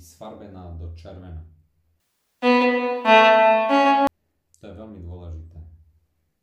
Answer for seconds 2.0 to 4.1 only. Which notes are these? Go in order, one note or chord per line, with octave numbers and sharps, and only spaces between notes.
B3
A3
C#4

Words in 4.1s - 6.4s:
To je veľmi dôležité.